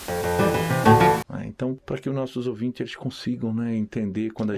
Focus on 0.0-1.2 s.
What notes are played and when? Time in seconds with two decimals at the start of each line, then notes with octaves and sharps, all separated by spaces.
0.08 F2
0.24 F2
0.39 E3 G3
0.54 E3
0.70 C3
0.85 D2 A2 A3
1.00 E3 F3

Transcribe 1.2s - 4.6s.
Ah, então, para que os nossos ouvintes consigam né, entender quando a é.